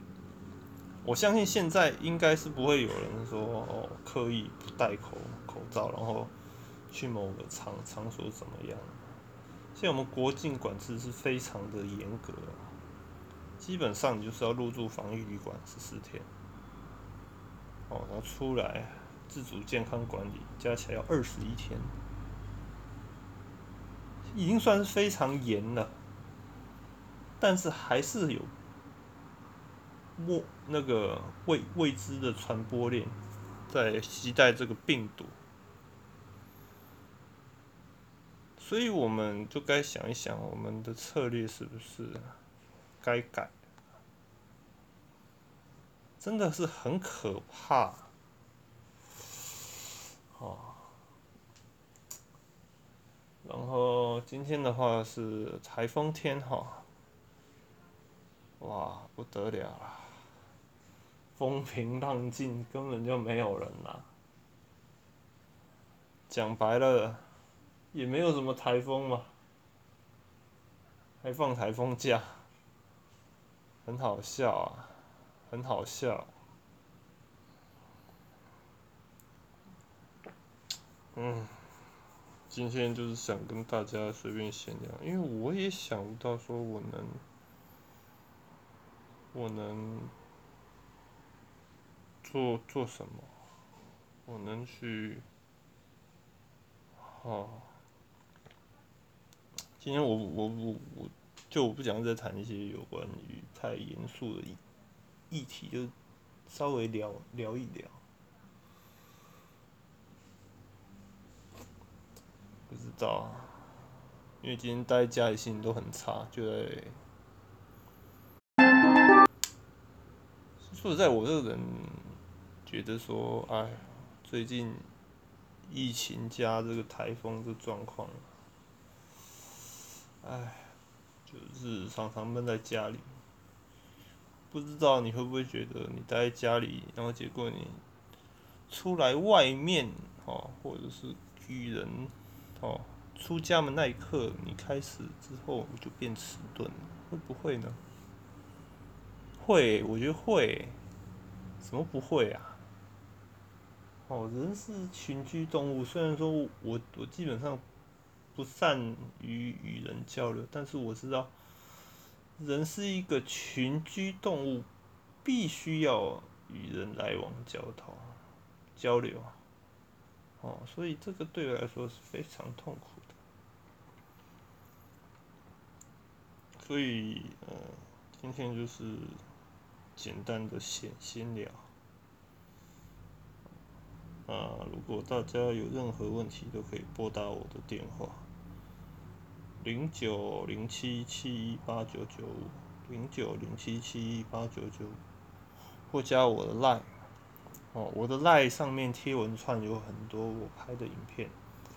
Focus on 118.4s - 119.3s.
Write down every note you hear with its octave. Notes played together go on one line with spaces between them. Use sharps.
C4 A5
D#4
A5
G4